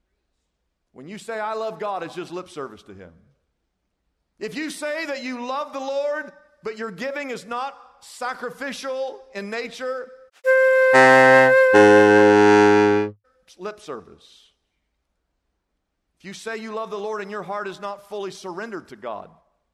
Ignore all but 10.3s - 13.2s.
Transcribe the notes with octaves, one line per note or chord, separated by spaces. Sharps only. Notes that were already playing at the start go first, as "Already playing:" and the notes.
C5
C3
G#2